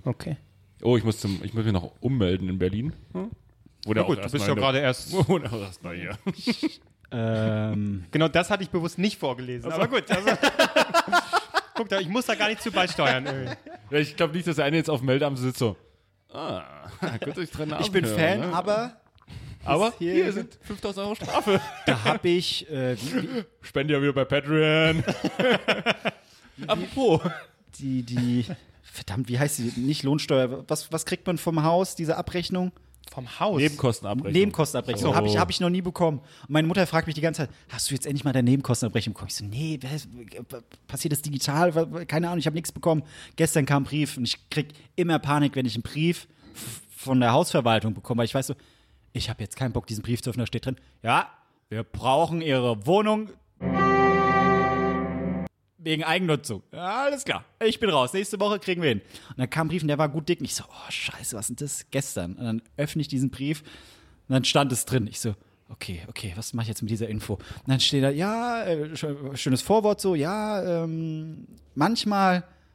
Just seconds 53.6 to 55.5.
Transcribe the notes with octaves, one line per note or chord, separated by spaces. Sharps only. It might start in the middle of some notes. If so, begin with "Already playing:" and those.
Already playing: E2 C3 F#3
G4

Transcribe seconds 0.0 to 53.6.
Okay. Oh, ich muss, zum, ich muss mich noch ummelden in Berlin. Hm? Wo der Na gut, auch du bist ja gerade erst. Wo der auch erst mal hier. Ähm, Genau das hatte ich bewusst nicht vorgelesen. Aber gut. Also, guck da, ich muss da gar nicht zu beisteuern. Ja, ich glaube nicht, dass der eine jetzt auf dem Meldeamt sitzt so. Ah, gut, ich trenne Ich bin Fan, ne? aber Aber hier- hier, sind 5000 Euro Strafe. da habe ich, äh, wie, wie, Spende ja wieder bei Patreon. Apropos. die, die, verdammt, wie heißt die? Nicht Lohnsteuer. Was, was kriegt man vom Haus, diese Abrechnung? Vom Haus. Nebenkostenabrechnung. Nebenkostenabrechnung. Oh. Habe ich, hab ich noch nie bekommen. Und meine Mutter fragt mich die ganze Zeit, hast du jetzt endlich mal deine Nebenkostenabrechnung bekommen? Ich so, nee, was- passiert das digital? Keine Ahnung, ich habe nichts bekommen. Gestern kam ein Brief und ich krieg immer Panik, wenn ich einen Brief von der Hausverwaltung bekomme, weil ich weiß so, ich habe jetzt keinen Bock, diesen Brief zu öffnen, da steht drin, ja, wir brauchen ihre Wohnung